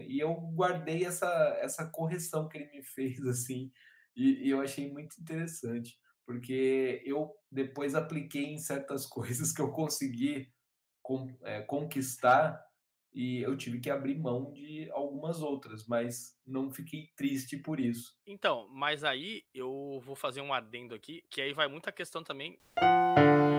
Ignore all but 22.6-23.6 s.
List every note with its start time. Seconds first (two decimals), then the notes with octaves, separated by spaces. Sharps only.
22.77 F5
22.81 F3 F#5
23.16 D3 F5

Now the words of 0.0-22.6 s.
E eu guardei essa, essa correção que ele me fez assim, e, e eu achei muito interessante, porque eu depois apliquei em certas coisas que eu consegui é, conquistar e eu tive que abrir mão de algumas outras, mas não fiquei triste por isso. Então, mas aí eu vou fazer um adendo aqui, que aí vai muita questão também